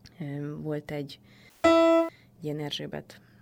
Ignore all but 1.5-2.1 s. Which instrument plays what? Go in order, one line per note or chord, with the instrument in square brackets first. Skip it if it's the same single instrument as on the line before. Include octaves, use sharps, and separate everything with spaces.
[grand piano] E4